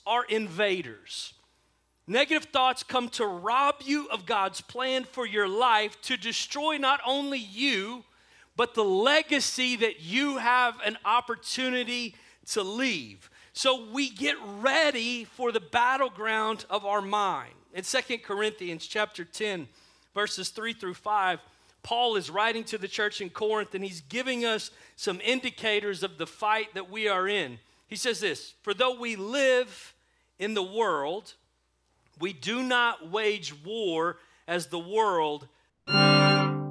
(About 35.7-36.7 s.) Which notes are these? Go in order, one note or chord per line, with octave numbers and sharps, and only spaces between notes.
D3 G3 C4 F6